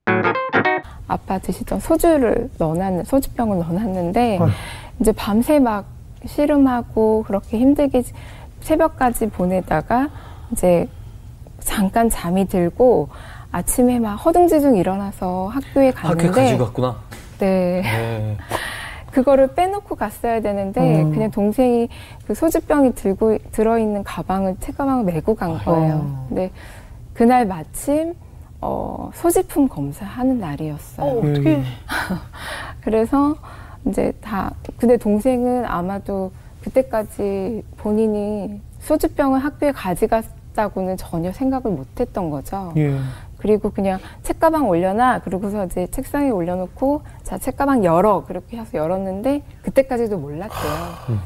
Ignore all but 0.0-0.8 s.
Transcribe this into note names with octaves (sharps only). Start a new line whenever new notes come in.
A2 F#3
A#1 F3 A4 A#4 G#5
C5
A2 C#3 F#3 A#3 C4 A5
D#4 F#4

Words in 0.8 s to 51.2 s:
아빠 드시던 소주를 넣어놨는 소주병을 넣어놨는데 아휴. 이제 밤새 막 씨름하고 그렇게 힘들게 새벽까지 보내다가 이제 잠깐 잠이 들고 아침에 막 허둥지둥 일어나서 학교에 학교 갔는데 가져갔구나. 네 네. 그거를 빼놓고 갔어야 되는데 음. 그냥 동생이 그 소주병이 들고 들어있는 가방을 책가방을 메고 간 거예요. 아. 근데 그날 마침 어, 소지품 검사하는 날이었어요. 어, 예, 어떻게 예. 그래서 이제 다 근데 동생은 아마도 그때까지 본인이 소주병을 학교에 가져갔다고는 전혀 생각을 못했던 거죠. 예. 그리고 그냥 책가방 올려놔 그러고서 이제 책상에 올려놓고 자 책가방 열어 그렇게 해서 열었는데 그때까지도 몰랐대요.